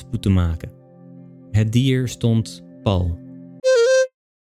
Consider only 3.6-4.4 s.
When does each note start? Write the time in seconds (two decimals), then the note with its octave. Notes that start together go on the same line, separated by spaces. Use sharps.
3.64 C5
3.76 A#4
3.86 C5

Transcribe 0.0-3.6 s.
spoed te maken. Het dier stond pal.